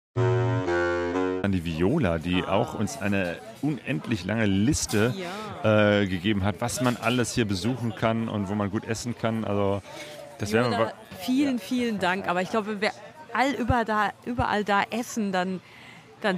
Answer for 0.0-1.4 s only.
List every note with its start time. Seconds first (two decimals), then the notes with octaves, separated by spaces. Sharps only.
0.16 F#2 A#2
0.65 F2
1.13 F#2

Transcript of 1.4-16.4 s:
an die Viola, die auch uns eine unendlich lange Liste äh, gegeben hat, was man alles hier besuchen kann und wo man gut essen kann. Also das wäre mal. Vielen, vielen Dank. Aber ich glaube, wenn wir all über da, überall da essen, dann dann